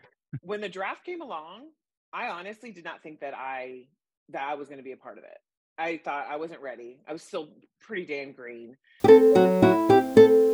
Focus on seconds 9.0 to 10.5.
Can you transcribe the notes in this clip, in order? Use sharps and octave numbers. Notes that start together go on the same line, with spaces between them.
G4
C4 A4
F#3 F#4
E4 F#4
C4 G4
C4 A4